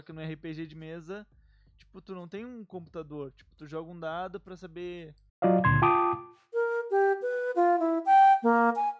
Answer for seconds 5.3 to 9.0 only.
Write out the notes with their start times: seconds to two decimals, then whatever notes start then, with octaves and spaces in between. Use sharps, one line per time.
5.42 F#3 F4 D5 D#5 F5
5.64 C#2 A#2 D3 C6 G#6
5.82 F4 G5 A5 D6 D#6
6.54 A#4
6.91 G4
7.22 B4
7.56 F4
7.80 E4
8.06 G5
8.43 A#3
8.76 G#5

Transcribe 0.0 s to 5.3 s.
Só que no RPG de mesa, tipo, tu não tem um computador. Tipo, tu joga um dado pra saber,